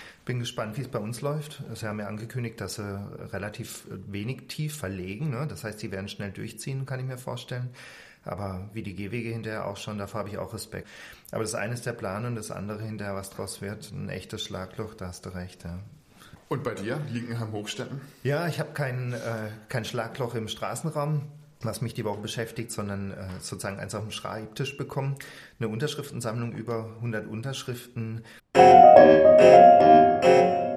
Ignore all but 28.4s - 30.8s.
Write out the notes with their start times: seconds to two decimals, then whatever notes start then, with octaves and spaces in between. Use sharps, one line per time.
28.55 C#3 F#3 C4 F#5
28.70 F5
28.83 D#5
28.96 D#2 C#5
29.24 D#5
29.39 C#3 F#3 C4 D#5
29.53 F5
29.80 D#2 F5
30.23 C#3 F#3 C4